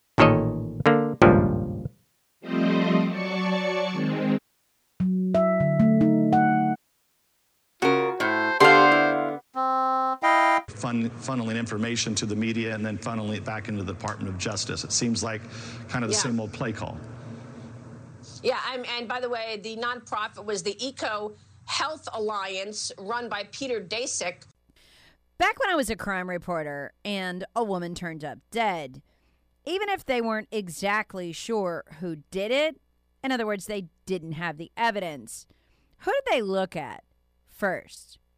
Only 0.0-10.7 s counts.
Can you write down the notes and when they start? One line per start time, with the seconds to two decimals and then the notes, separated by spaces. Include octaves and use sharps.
0.18 A1 A#2 D#3 A4 C#5 D#5
0.86 D3 A#3
1.22 G#1 C#2 G2 A#2 F3 G3
2.40 F3 G3 A3 C4 C5 D#5
3.07 F#3 D5 A5 C#6 C#7
3.91 D#3 G#3 C4
5.00 F#3
5.35 E5
5.60 D3
5.80 A3
6.01 D#4
6.33 F#5
7.82 C#3 F4 F#4 A#4
8.20 A2 C5
8.60 D3 B3 G4 A4 C5 F5 C6
8.92 E4
9.55 C4
10.23 E4 D#5 F5 G5